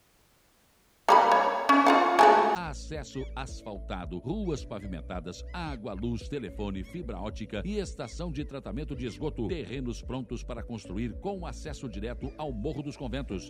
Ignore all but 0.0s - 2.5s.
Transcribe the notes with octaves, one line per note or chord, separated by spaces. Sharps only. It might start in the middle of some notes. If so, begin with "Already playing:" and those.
G3 A#3 B5
C#5
C#4
F4 F5 F#5
G#3 A3 F#4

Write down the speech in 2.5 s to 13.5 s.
Acesso asfaltado, ruas pavimentadas, água, luz, telefone, fibra ótica e estação de tratamento de esgoto. Terrenos prontos para construir com acesso direto ao Morro dos Conventos.